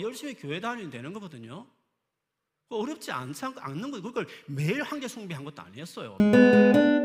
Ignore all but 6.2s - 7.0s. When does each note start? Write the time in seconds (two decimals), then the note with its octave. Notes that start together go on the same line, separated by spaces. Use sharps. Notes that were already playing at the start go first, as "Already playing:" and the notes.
Already playing: G#3
6.33 B3
6.53 G#3
6.74 D4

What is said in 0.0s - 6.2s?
열심히 교회 다니면 되는 거거든요. 어렵지 않는 거예요. 그걸 매일 황제 숭배한 것도 아니었어요.